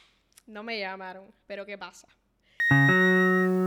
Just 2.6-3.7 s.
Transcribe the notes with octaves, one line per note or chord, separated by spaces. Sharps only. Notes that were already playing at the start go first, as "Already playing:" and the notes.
Already playing: A#6
C#3
F#3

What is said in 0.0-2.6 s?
No me llamaron, pero ¿qué pasa?